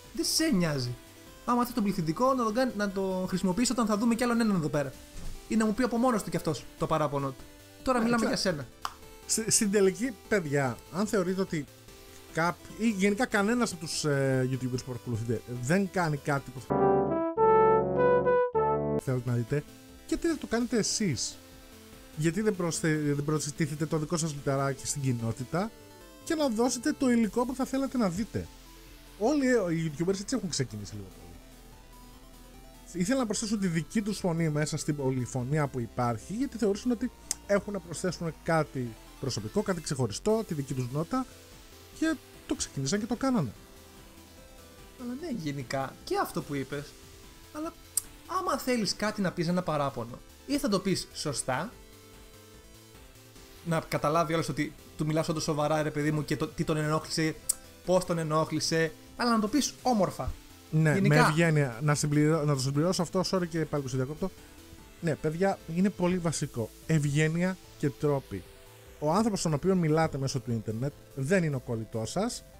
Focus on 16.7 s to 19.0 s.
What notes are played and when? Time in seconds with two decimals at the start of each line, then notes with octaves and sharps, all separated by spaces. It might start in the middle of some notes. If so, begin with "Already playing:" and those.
Already playing: D2 C#3 G3 B3
16.80 G4
17.09 E4
17.38 C#2 C#3 F#3 A4
17.97 B4
18.26 B4
18.55 D2 D3 A3 A4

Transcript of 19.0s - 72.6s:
θέλετε να δείτε, γιατί δεν το κάνετε εσείς; Γιατί δεν, προστε, δεν προστίθετε το δικό σας λιτεράκι στην κοινότητα και να δώσετε το υλικό που θα θέλατε να δείτε. Όλοι ε, οι YouTubers έτσι έχουν ξεκινήσει λίγο πολύ. Ήθελαν να προσθέσουν τη δική τους φωνή μέσα στην πολυφωνία που υπάρχει, γιατί θεωρούσαν ότι έχουν να προσθέσουν κάτι προσωπικό, κάτι ξεχωριστό, τη δική τους νότα και το ξεκίνησαν και το κάνανε. Αλλά ναι, γενικά και αυτό που είπες. Αλλά άμα θέλεις κάτι να πεις ένα παράπονο, ή θα το πεις σωστά, να καταλάβει όλο ότι του μιλάς όντως σοβαρά, ρε παιδί μου, και το, τι τον ενόχλησε, πώς τον ενόχλησε, αλλά να το πεις όμορφα. Ναι, Γενικά. με ευγένεια. Να, συμπληρώ, να το συμπληρώσω αυτό, sorry και πάλι που σε διακόπτω. Ναι, παιδιά, είναι πολύ βασικό. Ευγένεια και τρόποι. ο άνθρωπος στον οποίο μιλάτε μέσω του ίντερνετ δεν είναι ο κολλητός σας,